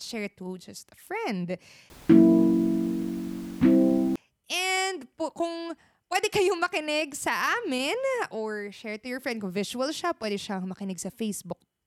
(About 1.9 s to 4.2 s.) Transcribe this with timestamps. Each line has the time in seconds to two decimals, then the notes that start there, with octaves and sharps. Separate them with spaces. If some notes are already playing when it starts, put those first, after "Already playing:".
2.09 F#3 A#3 C#4 E4
3.61 G3 C4 E4